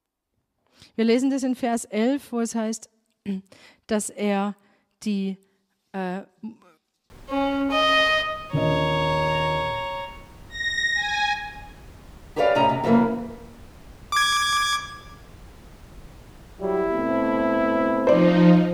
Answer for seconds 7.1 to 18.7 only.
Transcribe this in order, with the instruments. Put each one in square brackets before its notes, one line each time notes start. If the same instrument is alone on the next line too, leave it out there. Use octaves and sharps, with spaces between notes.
[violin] C#4
D#5
[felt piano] D#1 D4 D#5 [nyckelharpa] C#5 A#5
[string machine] A#6
G#5
[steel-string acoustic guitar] G4 G#4 B4 C#5 D5 F5
A2 C3 C#4 G#4 D#5 A#5
C3
F2 C#3 E3 G3 A#3
[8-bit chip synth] D6 G#6
[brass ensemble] F#3 G3 [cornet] E4
[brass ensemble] B2 A3 C4
[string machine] F3 D#4 [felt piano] C5 D5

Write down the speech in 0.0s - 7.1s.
Wir lesen das in Vers 11, wo es heißt, dass er die, äh,